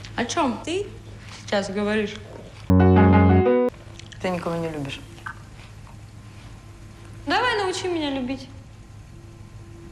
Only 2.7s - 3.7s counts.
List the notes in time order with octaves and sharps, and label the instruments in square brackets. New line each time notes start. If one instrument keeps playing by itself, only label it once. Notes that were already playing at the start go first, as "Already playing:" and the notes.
Already playing: [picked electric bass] F#2
[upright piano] F#4
G#3
G#3
F#4
B3